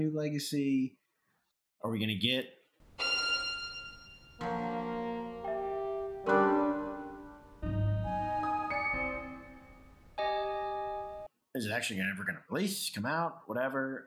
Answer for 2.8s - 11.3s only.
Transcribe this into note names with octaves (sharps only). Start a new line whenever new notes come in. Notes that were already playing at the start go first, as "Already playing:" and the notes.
F6
F3 F#3 A#3
G4 E5 G5
D3 G3 C#4 D4 A#4 C6 F#6
G#1 F#3 D#4
B3 G#5
D#6
D5 C#7
C4 E4
G4 D#5 G#5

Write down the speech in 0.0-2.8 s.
New Legacy, are we going to get